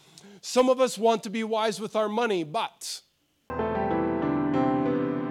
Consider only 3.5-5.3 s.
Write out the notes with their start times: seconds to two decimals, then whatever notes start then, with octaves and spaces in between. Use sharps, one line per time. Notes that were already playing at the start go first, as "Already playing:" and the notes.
Already playing: E1 E2 C3 B3 C4 B4 C5
3.59 A3 A4
3.75 G3 G4
3.90 E3 E4
4.22 D3 D4
4.54 C3 C4
4.86 B3